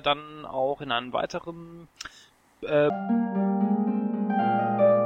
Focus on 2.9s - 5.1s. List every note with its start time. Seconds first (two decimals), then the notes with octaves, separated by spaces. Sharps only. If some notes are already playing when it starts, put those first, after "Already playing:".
Already playing: G3 F5
3.09 A#3
3.35 G3
3.60 G#3
3.87 C4
4.13 G#3
4.30 G5
4.39 A#2 F5
4.59 D#5
4.65 G#3
4.78 D5